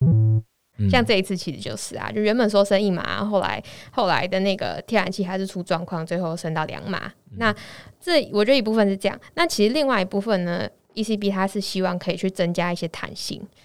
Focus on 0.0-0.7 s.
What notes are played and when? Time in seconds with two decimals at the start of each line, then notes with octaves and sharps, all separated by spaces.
0.01 C3
0.06 E3
0.12 A2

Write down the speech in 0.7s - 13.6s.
像这一次其实就是啊，就原本说升一码，后来后来的那个天然气还是出状况，最后升到两码。那这我觉得一部分是这样。那其实另外一部分呢？ECB 它是希望可以去增加一些弹性，